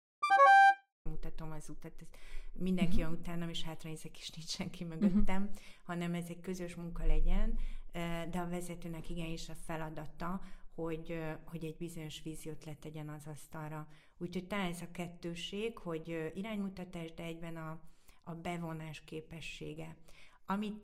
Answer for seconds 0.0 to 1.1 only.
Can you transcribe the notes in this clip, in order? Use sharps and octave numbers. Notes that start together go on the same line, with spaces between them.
D6
G5
C#5
G5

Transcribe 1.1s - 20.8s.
mutatom az utat, ez mindenki uh-huh. jön utánam, és hátranézek, és nincs senki mögöttem, uh-huh. hanem ez egy közös munka legyen, de a vezetőnek igenis a feladata, hogy, hogy egy bizonyos víziót letegyen az asztalra. Úgyhogy talán ez a kettőség, hogy iránymutatás, de egyben a, a bevonás képessége. Amit